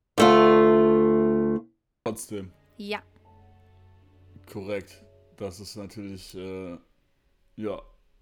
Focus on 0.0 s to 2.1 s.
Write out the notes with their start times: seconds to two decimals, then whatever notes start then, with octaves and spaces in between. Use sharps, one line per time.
0.18 D2 A3 F4